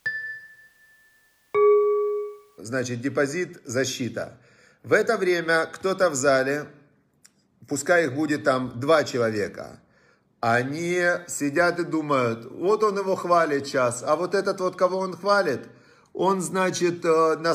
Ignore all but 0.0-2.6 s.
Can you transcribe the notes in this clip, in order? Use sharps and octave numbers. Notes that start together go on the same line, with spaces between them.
A6
G#4